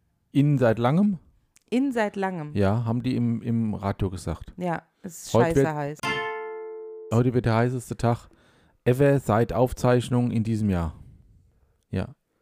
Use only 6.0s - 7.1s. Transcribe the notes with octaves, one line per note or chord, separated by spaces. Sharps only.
F4 A4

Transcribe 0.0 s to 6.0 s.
in seit langem. In seit langem. Ja, haben die im, im Radio gesagt. Ja, es ist Heute scheiße wird, heiß.